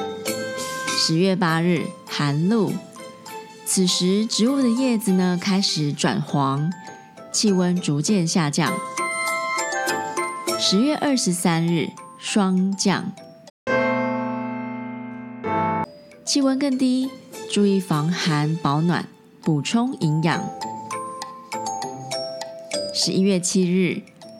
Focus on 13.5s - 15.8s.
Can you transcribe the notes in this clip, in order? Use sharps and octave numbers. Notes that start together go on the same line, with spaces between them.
B2 A3 C4 C5
G2 E3 A3 C4 A4